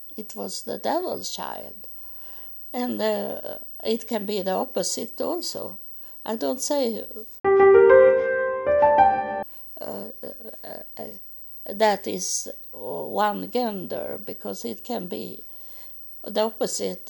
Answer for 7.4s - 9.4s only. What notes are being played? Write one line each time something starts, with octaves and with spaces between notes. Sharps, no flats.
G4
G4
A#4
C5
D5
A5
G5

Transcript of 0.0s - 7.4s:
It was the devil's child. And uh, it can be the opposite also. I don't say